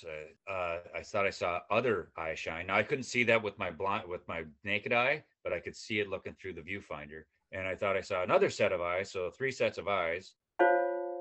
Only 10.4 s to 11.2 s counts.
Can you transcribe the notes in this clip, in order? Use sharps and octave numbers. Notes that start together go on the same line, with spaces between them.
F4 C5 C#5 F5 A5